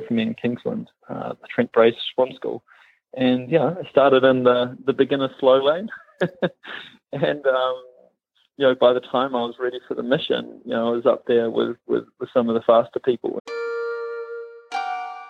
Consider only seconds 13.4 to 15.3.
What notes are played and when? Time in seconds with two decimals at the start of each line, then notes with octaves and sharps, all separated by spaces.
13.47 A#4 D5
14.72 A#4 F#5 G5 D6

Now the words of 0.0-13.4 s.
from me in Kingsland, uh, the Trent Bray Swim School. And yeah, I started in the, the beginner slow lane. and um, you know, by the time I was ready for the mission, you know, I was up there with, with, with some of the faster people.